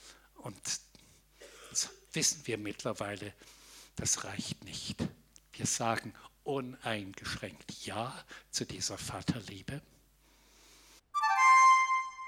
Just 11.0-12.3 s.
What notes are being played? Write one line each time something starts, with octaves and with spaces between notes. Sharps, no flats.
D6
A5
G5
C6